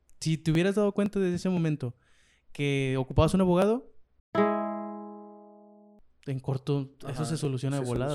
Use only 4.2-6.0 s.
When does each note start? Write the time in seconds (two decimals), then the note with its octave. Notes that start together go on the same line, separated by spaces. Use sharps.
4.35 G#3 E4